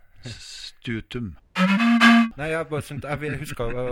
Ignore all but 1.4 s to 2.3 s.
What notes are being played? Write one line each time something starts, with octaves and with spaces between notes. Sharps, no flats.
F#3
G3
A#3
A#3